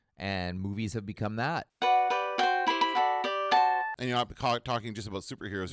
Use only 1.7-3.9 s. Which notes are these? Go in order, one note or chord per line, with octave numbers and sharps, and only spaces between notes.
F#4 B4 D5 F#5
G4 B4 D5
F#4 C5 G5
E4 G4 C5 B5
B5
F#4 A4 D5
G4 D5
F#4 C5 A5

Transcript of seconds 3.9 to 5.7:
and you're not talking just about superheroes.